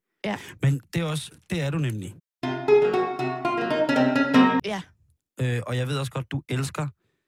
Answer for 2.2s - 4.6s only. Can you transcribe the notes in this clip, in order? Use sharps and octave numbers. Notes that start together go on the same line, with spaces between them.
C3 F4
G#4
F#3 A#3
F#4
C3 F#4
F4
F#3 A#3
D#4
C#4
C3 C4
C#4
F#3 A#3 C4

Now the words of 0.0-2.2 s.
Ja. Men det er også, det er du nemlig.